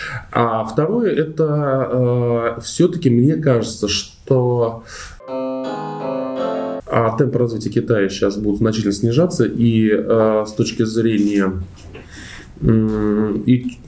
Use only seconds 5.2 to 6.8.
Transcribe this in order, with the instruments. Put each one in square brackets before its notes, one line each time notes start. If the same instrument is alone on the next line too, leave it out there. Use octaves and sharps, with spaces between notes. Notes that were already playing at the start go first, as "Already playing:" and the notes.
Already playing: [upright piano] C5 D5
[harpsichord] C3
D#3 G#3 B3
[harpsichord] C3 [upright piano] B4 C#5
[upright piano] C5 D5
[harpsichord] F3 A3 C4 [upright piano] C#5 D#5
[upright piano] C#5 D#5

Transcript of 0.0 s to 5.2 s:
А второе, это а, все-таки мне кажется, что